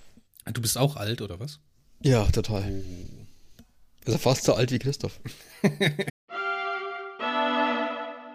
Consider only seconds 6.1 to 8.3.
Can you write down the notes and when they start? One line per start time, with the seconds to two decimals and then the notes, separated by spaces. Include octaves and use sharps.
6.32 G4 F5
7.21 B3 D4 E5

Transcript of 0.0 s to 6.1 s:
Du bist auch alt, oder was? Ja, total. Also fast so alt wie Christoph.